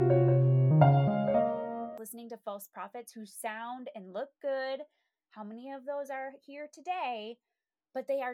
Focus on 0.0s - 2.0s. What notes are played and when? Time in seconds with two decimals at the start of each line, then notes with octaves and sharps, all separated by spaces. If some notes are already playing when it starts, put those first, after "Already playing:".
Already playing: C3 F4 F#4
0.10 C#5
0.28 C#5
0.71 D#3
0.81 C#3 F5
1.07 G#3
1.28 C#5
1.34 A#3 D#5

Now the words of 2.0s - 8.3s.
listening to false prophets who sound and look good. How many of those are here today? But they are